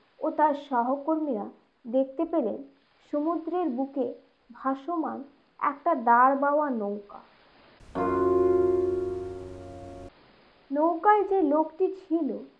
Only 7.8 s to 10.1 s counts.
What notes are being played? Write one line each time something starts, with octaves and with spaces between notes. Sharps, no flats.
F#2 F4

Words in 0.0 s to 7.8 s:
ও তার সহকর্মীরা দেখতে পেলেন সমুদ্রের বুকে ভাসমান একটা দাঁড় বাওয়া নৌকা।